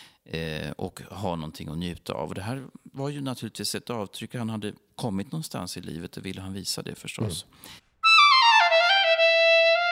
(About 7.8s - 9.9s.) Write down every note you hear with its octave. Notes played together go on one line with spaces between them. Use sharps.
E6
D6
C6
A#5
A5
F5
E5
F5
G5
E5
E5
F5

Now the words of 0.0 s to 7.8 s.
Eh, och ha någonting att njuta av. Och det här var ju naturligtvis ett avtryck. Han hade kommit någonstans i livet och ville han visa det förstås.